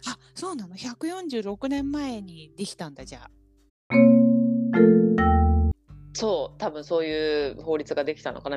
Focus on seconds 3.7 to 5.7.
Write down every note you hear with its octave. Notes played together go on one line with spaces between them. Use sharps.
C3 A#3 C4 C#5
F3 A3 F4 A4 A#4
D#2 G5 E6 A#6